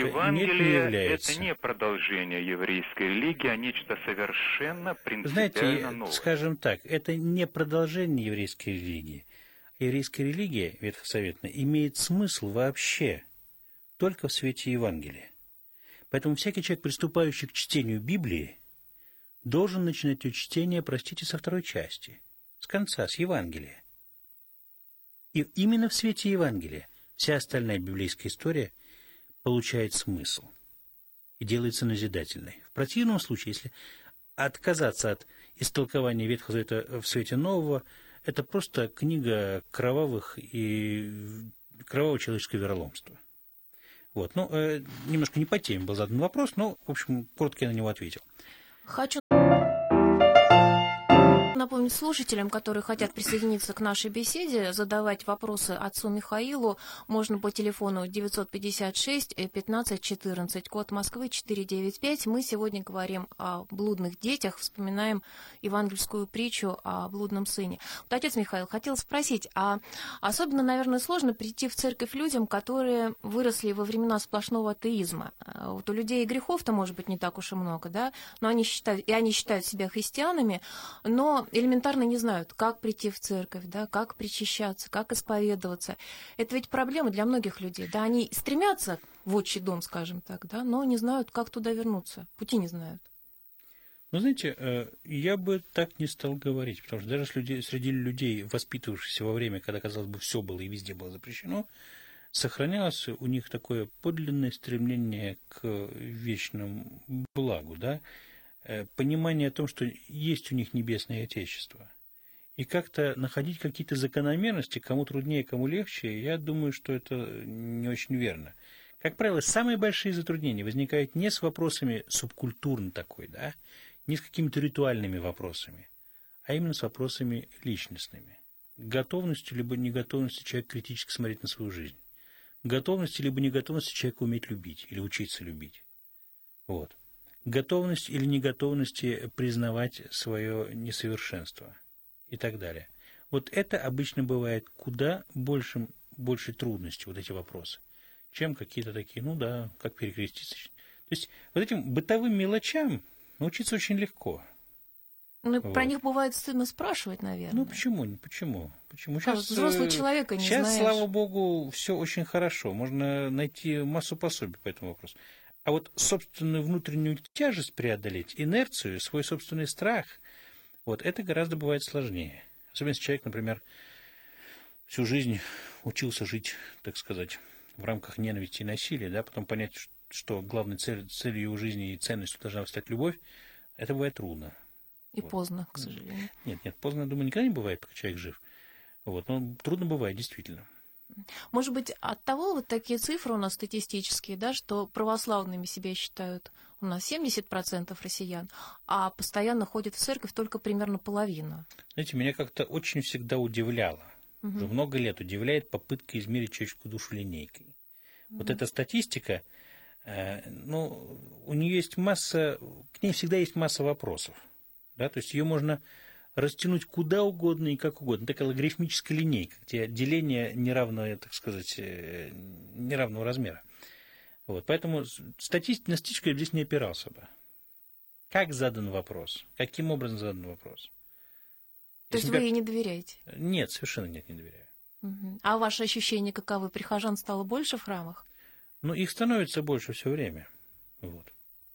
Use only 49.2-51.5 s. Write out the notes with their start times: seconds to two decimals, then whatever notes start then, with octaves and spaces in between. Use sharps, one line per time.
49.31 E2 C#3 F3 D5
49.51 F5
49.61 E5
49.90 E2 E3 G3
50.20 D5 F5
50.35 D5 F5
50.50 A#2 F3 F5 A5
51.09 F2 C#3 E3 G3 F5 A5